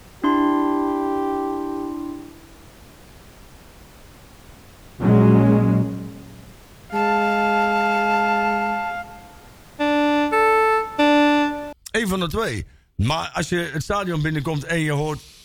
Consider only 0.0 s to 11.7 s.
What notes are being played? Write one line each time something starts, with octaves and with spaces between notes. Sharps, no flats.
D4 E4 G4 C6
A#1 A#2 F#3 G#3 C#4
G#3 F5 A5
D4
A4
D4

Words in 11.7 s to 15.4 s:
Eén van de twee. Maar als je het stadion binnenkomt en je hoort